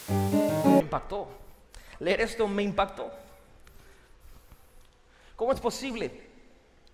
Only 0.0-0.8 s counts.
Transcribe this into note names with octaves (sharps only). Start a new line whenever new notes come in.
G2 G4
G#3 D4
A2 D#3
D#3 F#3 A3 C#4